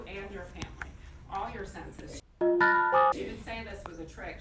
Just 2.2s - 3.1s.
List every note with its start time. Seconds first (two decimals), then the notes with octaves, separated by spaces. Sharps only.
2.41 F4 D#5
2.60 A5 B5 F6 F#6 A6 A#6
2.92 C5 G#5 D6 D#6 A6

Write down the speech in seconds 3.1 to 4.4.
She would say this was a trick.